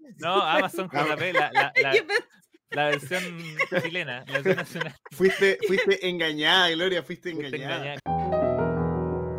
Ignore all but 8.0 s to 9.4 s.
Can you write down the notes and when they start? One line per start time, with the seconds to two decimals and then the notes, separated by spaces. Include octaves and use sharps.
8.06 E2 G5
8.23 F#3
8.32 D#5
8.42 B2 E5
8.58 E2 A#4
8.77 E2
8.94 F#3
9.12 B2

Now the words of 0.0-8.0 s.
No, Amazon JP, la, la- la- yo pensé- la versión chilena, la versión nacional. Fuiste, fuiste engañada, Gloria, fuiste Fuiste engañada.